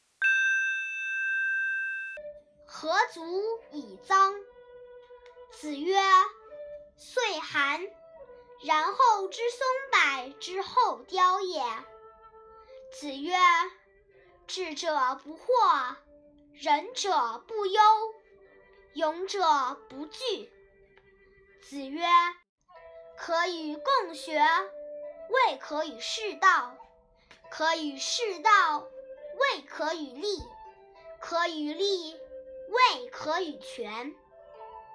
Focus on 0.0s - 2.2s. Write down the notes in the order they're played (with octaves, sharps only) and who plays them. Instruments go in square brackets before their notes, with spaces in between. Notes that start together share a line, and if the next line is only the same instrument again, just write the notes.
[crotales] G6 E7